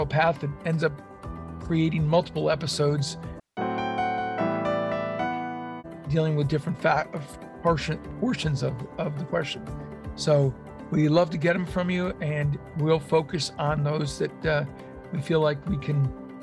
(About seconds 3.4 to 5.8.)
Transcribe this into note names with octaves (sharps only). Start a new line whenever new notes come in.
A2 F#3 A3 C4 F#5
G5
F#5
F#5
A2 E3 G3 B3 E5
D5
E5
E3 B3 F#5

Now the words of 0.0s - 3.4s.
a path that ends up creating multiple episodes